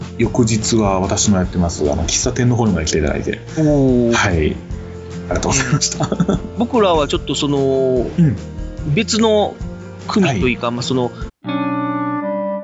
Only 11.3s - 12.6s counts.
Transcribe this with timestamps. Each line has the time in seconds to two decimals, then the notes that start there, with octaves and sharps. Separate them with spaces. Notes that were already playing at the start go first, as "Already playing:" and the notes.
11.44 B1 C#4 D4
12.22 G3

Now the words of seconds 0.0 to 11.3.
翌日は私のやってます、あの、喫茶店の方にまで来ていただいて、はい。ありがとうございました。僕らはちょっとその、別の組というか、まあその、